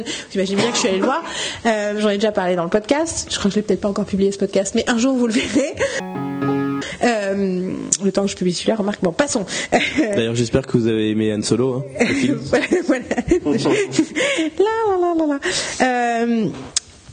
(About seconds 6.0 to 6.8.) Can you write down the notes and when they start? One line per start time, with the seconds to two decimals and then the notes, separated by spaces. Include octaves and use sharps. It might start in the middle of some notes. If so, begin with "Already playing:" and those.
Already playing: F#3 G#5
6.15 C#3
6.42 C#3
6.48 G#4